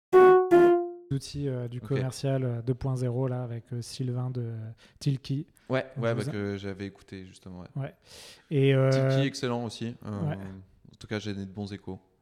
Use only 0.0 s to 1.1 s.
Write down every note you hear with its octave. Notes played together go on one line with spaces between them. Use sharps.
F#4
F4